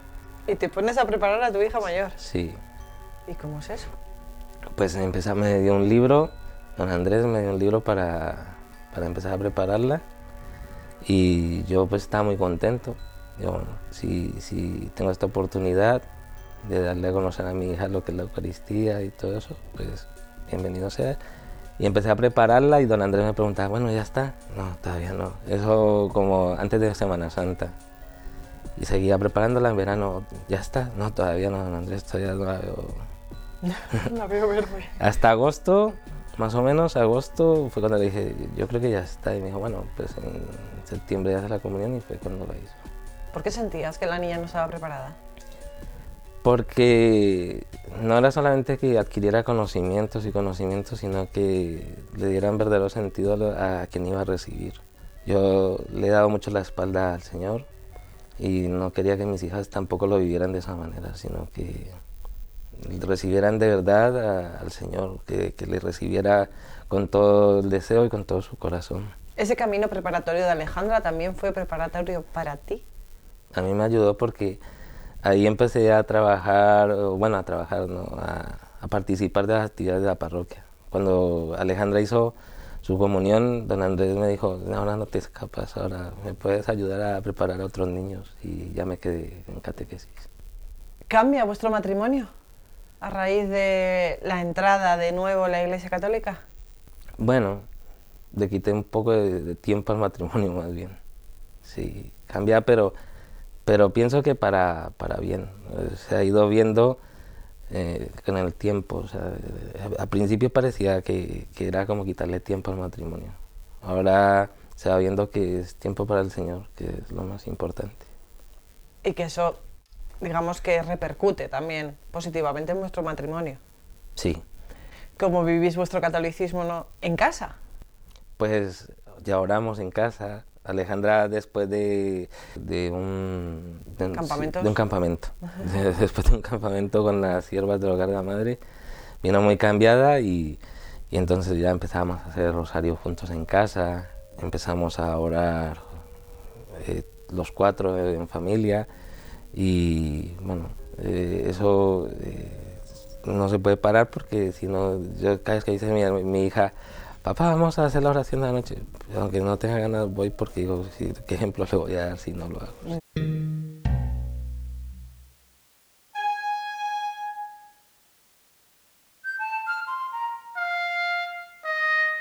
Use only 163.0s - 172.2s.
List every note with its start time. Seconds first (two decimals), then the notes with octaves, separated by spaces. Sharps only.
163.16 D#3
163.85 B1
166.16 G#5
169.24 G6
169.39 A5
169.67 F6
169.87 C6
170.12 A#5
170.56 F5
171.65 D#5